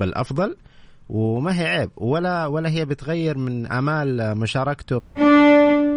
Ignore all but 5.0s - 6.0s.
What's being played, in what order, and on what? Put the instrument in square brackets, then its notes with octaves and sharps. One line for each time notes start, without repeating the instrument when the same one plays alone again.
[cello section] D4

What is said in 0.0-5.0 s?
الأفضل. وما هي عيب ولا ولا هي بتغير من أمال مشاركته